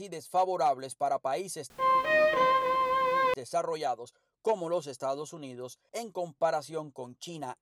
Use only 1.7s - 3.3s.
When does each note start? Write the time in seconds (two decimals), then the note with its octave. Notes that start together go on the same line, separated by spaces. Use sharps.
1.80 C5
2.08 D#5
2.37 C5
2.65 C5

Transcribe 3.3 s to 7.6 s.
desarrollados como los Estados Unidos en comparación con China